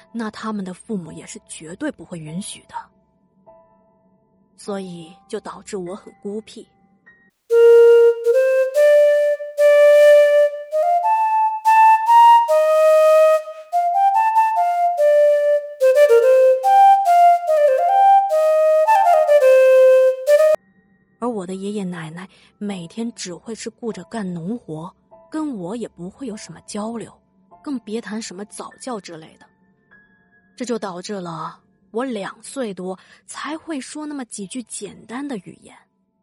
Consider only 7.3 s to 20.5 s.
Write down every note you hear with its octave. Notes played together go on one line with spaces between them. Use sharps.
A#4
A#4
C5
D5
D5
D#5
F5
A5
A5
A#5
D#5
F5
G5
A5
A5
F5
D5
C5
D5
A#4
C5
G5
F5
D#5
D5
C5
F5
G5
D#5
A5
G5
F5
D#5
D5
C5
D5
D#5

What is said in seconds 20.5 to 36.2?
而我的爷爷奶奶每天只会是顾着干农活，跟我也不会有什么交流，更别谈什么早教之类的。这就导致了我两岁多才会说那么几句简单的语言，